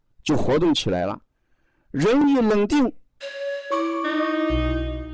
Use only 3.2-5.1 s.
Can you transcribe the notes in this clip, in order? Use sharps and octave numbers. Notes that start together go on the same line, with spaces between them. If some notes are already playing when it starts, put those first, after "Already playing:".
C#5
E4 C#6 D6
D#4
B1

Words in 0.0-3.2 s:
就活动起来了；人一冷静